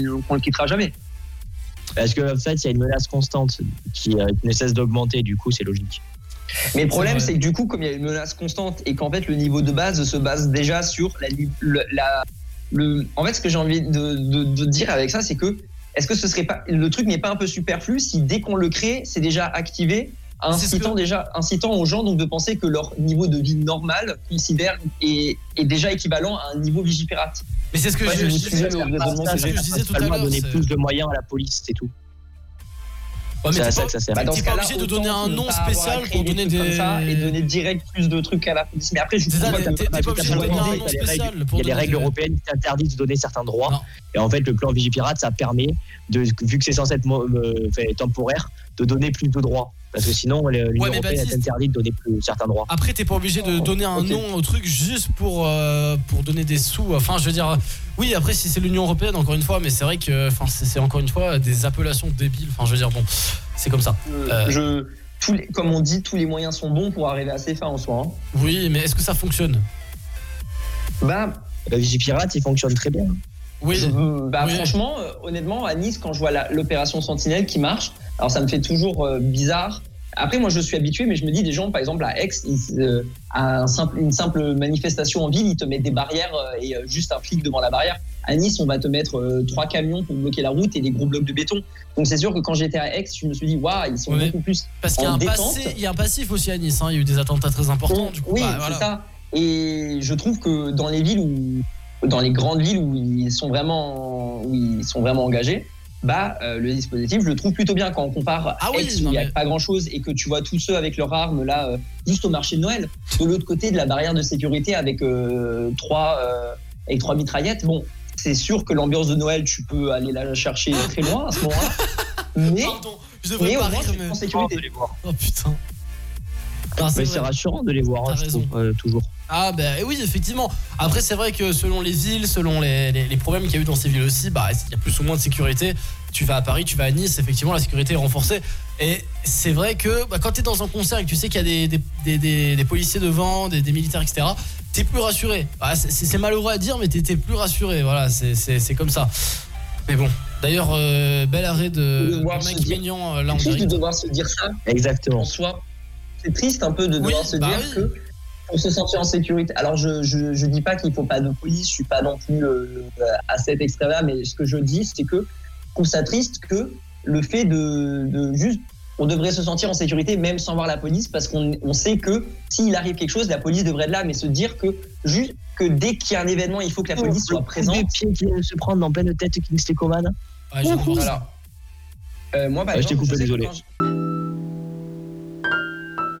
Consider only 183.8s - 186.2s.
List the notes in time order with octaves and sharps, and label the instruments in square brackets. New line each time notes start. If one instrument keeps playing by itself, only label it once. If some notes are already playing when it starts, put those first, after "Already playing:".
Already playing: [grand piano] E3 B3 D4 G4 [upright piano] E6
[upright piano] G6
F6
E6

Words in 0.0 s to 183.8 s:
qu'on le quittera jamais. Parce qu'en fait, il y a une menace constante qui, euh, qui ne cesse d'augmenter, du coup, c'est logique. Mais le problème, c'est que du coup, comme il y a une menace constante et qu'en fait, le niveau de base se base déjà sur la, le. En fait, ce que j'ai envie de, de- de dire avec ça, c'est que est-ce que ce serait pas le truc n'est pas un peu superflu si dès qu'on le crée, c'est déjà activé, incitant que- déjà incitant aux gens donc de penser que leur niveau de vie normal considère est, est déjà équivalent à un niveau vigipirate. Mais c'est ce que Ouais, je, je suis disais tout à l'heure, donner plus de moyens à la police, c'est tout. Ouais, mais t'es ça pas- ça. Bah, ce pas obligé de donner un nom pas spécial pour donner des. comme ça et donner direct plus de trucs à la police. Mais après, je Parce pas que obligé de donner pas un nom droit, il y a des spécial Il y a des règles européennes qui t'interdisent de donner certains droits. Non. Et en fait, le plan Vigipirate, ça permet, de, vu que c'est censé être euh, fait, temporaire, de donner plus de droits. Parce que sinon, l'Union européenne Baptiste- est interdite de donner plus certains droits. Après, t'es pas obligé de donner un nom au truc juste pour, euh, pour donner des sous. Enfin, je veux dire, oui, après, si c'est l'Union Européenne, encore une fois, mais c'est vrai que enfin, c'est c'est encore une fois des appellations débiles. Enfin, je veux dire, bon, c'est comme ça. Euh. je, tous les, comme on dit, tous les moyens sont bons pour arriver à ses fins en soi. hein. Oui, mais est-ce que ça fonctionne? Bah, Le Vigipirate, il fonctionne très bien. Oui. bah Oui. franchement, euh, honnêtement, à Nice, quand je vois l'opération Sentinelle qui marche, alors ça me fait toujours euh, bizarre. Après, moi, je suis habitué, mais je me dis, des gens, par exemple, à Aix, ils, euh, à un simple, une simple manifestation en ville, ils te mettent des barrières et euh, juste un flic devant la barrière. À Nice, on va te mettre euh, trois camions pour bloquer la route et des gros blocs de béton. Donc, c'est sûr que quand j'étais à Aix, je me suis dit, waouh, ils sont beaucoup plus Parce qu'il y a un y a passif aussi à Nice. hein. Il y a eu des attentats très importants. Du coup, oui, bah, voilà. c'est ça. Et je trouve que dans les villes où, dans les grandes villes où ils sont vraiment, où ils sont vraiment engagés, bah euh, le dispositif, je le trouve plutôt bien quand on compare Ah oui, où il n'y a mais- pas grand chose et que tu vois tous ceux avec leurs armes là, euh, juste au marché de Noël, de l'autre côté de la barrière de sécurité avec euh, trois, euh, avec trois mitraillettes. Bon, c'est sûr que l'ambiance de Noël, tu peux aller la chercher très loin à ce moment-là. Mais, Pardon, je devrais mais au pas moins, rire, tu es mais- en sécurité. Oh putain. Non, c'est Mais vrai. c'est rassurant de les voir, hein, T'as je raison. trouve, euh, toujours. Ah bah oui effectivement Après c'est vrai que selon les villes Selon les, les- les problèmes qu'il y a eu dans ces villes aussi Bah il y a plus ou moins de sécurité? Tu vas à Paris, tu vas à Nice Effectivement la sécurité est renforcée Et c'est vrai que bah, quand t'es dans un concert Et que tu sais qu'il y a des, des, des- des- des policiers devant des, des militaires etc T'es plus rassuré Ah, c'est- C'est c'est malheureux à dire mais t'es plus rassuré Voilà c'est- c'est c'est comme ça Mais bon D'ailleurs euh, bel arrêt de, De Mike dire- Maignan euh, là de devoir se dire ça Exactement. en soi. C'est triste un peu de devoir se bah dire oui. que pour se sentir en sécurité. Alors je je, je dis pas qu'il faut pas de police, je suis pas non plus euh, à cet extrême-là, mais ce que je dis c'est que je trouve ça triste que le fait de, de juste on devrait se sentir en sécurité même sans voir la police parce qu'on on sait que s'il arrive quelque chose, la police devrait être là, mais se dire que juste que dès qu'il y a un événement, il faut que la police soit présente. de pied qui vient de se prendre en pleine tête Kingsley Coman. Ouais, je. Euh, moi, par Ouais, je t'ai coupé, désolé.